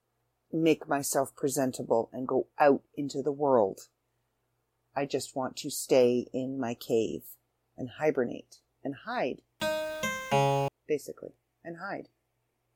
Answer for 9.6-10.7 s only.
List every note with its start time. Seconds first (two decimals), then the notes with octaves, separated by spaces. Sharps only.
9.62 D#4
10.03 C5
10.32 C#3